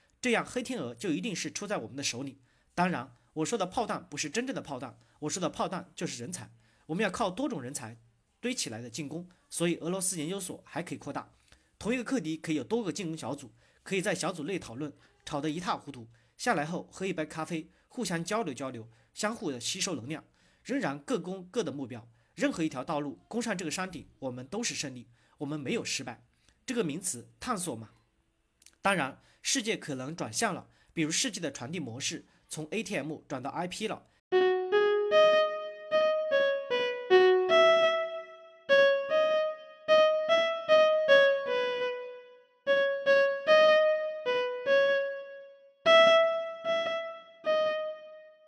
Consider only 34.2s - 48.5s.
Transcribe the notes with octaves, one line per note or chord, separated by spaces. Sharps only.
F#4
G#4
D#5
D#5
C#5
B4
F#4
E5
C#5
D#5
D#5
E5
D#5
C#5
B4
C#5
C#5
D#5
B4
C#5
E5
E5
D#5